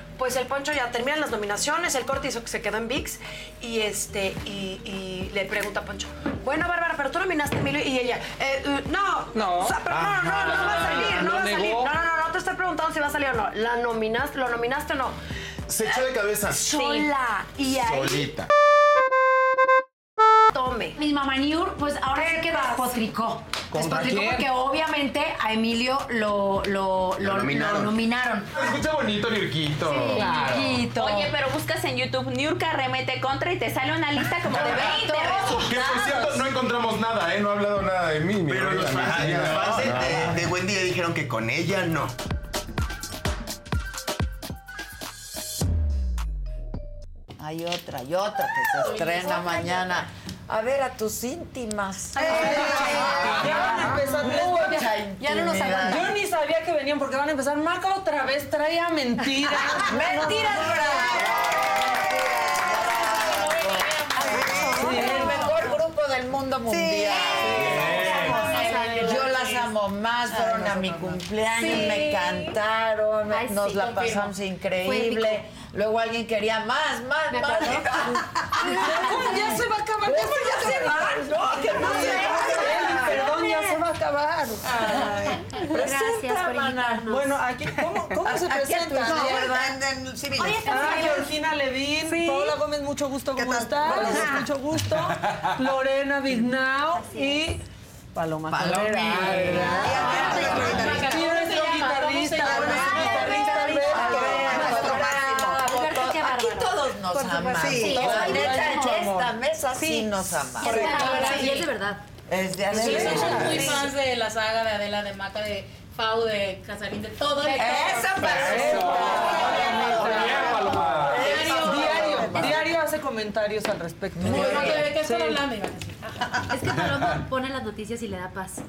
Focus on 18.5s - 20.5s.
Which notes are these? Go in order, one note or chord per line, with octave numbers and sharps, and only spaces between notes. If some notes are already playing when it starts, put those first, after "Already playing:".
Already playing: D5
C5
C5
C5
C5
A4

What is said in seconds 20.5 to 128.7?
tome. Mi mamá Niur, pues ahora sí que despotricó. ¿Contra Despotricó quién? porque obviamente a Emilio lo, lo, lo, nominaron. lo nominaron. Escucha bonito, Nirquito. Oye, pero buscas en YouTube Niurka remete contra y te sale una lista como de 20 Que por cierto, resultados. no encontramos nada, ¿eh? No ha hablado nada de mí. Pero los fans, los fans de, de- de Wendy ya dijeron que con ella no. Hay otra, hay otra que se estrena mañana. A ver, a tus íntimas. Ya van a empezar. Mucha Ya no nos aguantan. Yo ni sabía que venían porque van a empezar. Marca otra vez, traía mentiras. Mentiras, Sí, el mejor grupo del mundo mundial. Más, fueron a mi cumpleaños, Sí. me cantaron, Ay, nos sí, la confirmo. pasamos increíble. Luego alguien quería más, más, ¿Me más. ¿Cómo ya se va a acabar? ¿Cómo ya se va? No, que no se va. Perdón, ya se va a acabar. Gracias por invitarnos. Bueno, aquí, ¿cómo, cómo se Aquí a tu presentan? hija? ¿verdad? En el civil. Oye, Ah. Georgina Levin, Sí. Paola Gómez, mucho gusto, ¿cómo estás? Hola. Mucho gusto. Lorena Vignao y Paloma todos nos aman. Sí, La neta, en esta mesa sí, Sí. nos aman. Y es de verdad, es de Sí, somos muy fans de la saga de Adela, de Maca, de Fau, de Casarín, de todo. ¡Esa Diario, diario, hace comentarios al respecto. Muy bueno, ¿de qué están Sí. hablando? Iba a decir. Es que Paloma pone las noticias y le da paz.